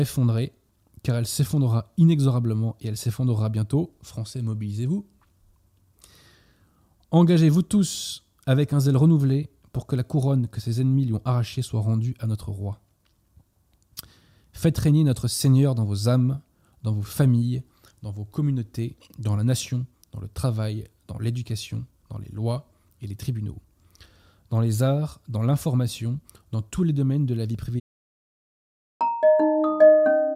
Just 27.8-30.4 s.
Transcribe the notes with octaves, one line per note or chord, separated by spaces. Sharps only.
A#5
D#5
D#4
D#6
D#5
C#4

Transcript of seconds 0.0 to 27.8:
effondrée, car elle s'effondrera inexorablement et elle s'effondrera bientôt, Français, mobilisez-vous. Engagez-vous tous avec un zèle renouvelé pour que la couronne que ses ennemis lui ont arrachée soit rendue à notre roi. Faites régner notre Seigneur dans vos âmes, dans vos familles, dans vos communautés, dans la nation, dans le travail, dans l'éducation, dans les lois et les tribunaux, dans les arts, dans l'information, dans tous les domaines de la vie privée